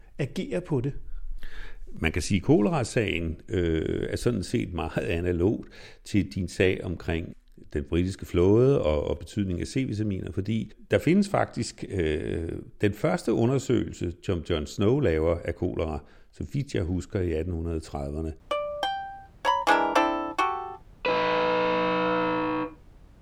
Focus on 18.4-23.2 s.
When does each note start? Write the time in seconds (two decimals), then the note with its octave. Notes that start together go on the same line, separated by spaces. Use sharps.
18.51 D5
18.83 G5
19.45 C#5 A#5 B5
19.67 E3 G#3 D4 A#4
19.95 C4 D4 E4 A4
20.38 F#4 G4 A4
21.06 D#4 B4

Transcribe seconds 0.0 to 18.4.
agere på det. Man kan sige, at kolerasagen øh, er sådan set meget analog til din sag omkring den britiske flåde og, og betydning af C-vitaminer, fordi der findes faktisk øh, den første undersøgelse, som John Snow laver af kolera, så vidt jeg husker i 1830'erne,